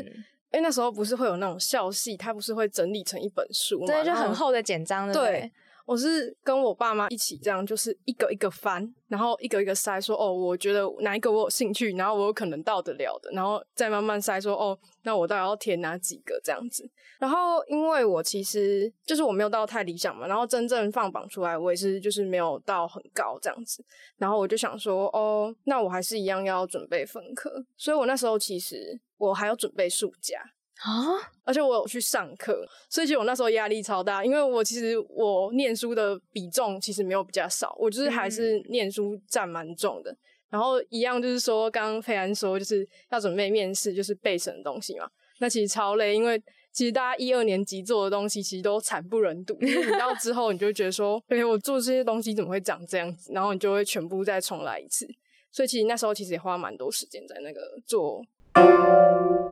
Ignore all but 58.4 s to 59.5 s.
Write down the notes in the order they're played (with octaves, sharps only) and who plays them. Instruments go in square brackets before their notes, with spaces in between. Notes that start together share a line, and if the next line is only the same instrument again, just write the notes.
[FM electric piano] F3 F#3 F4 D5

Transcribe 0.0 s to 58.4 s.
嗯因为那时候不是会有那种校系，它不是会整理成一本书嘛？对，就很厚的简章，对不对对，我是跟我爸妈一起这样，就是一个一个翻，然后一个一个筛，说哦，我觉得哪一个我有兴趣，然后我有可能到得了的，然后再慢慢筛，说哦，那我到底要填哪几个这样子。然后因为我其实就是我没有到太理想嘛，然后真正放榜出来，我也是就是没有到很高这样子。然后我就想说，哦，那我还是一样要准备分科，所以我那时候其实我还要准备暑假。啊，而且我有去上课，所以其实我那时候压力超大，因为我其实我念书的比重其实没有比较少，我就是还是念书占蛮重的。然后一样就是说，刚刚佩安说就是要准备面试，就是背什么东西嘛，那其实超累，因为其实大家一二年级做的东西其实都惨不忍睹，到 之后你就会觉得说，哎，我做这些东西怎么会长这样子？然后你就会全部再重来一次。所以其实那时候其实也花蛮多时间在那个做